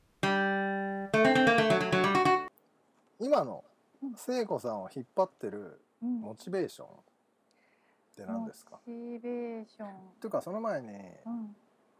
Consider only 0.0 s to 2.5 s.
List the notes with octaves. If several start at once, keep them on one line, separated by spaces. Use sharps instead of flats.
G3
A3
C4
C4
A#3
A3
F#3
F#3
F#3
G3
F#4
F#4